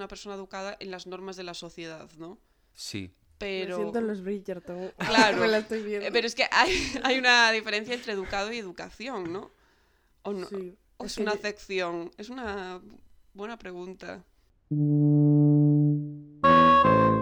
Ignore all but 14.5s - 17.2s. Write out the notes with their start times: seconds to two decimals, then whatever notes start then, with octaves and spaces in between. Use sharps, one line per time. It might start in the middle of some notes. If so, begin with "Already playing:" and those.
14.72 D3
16.44 E2 C#5
16.84 A1 C5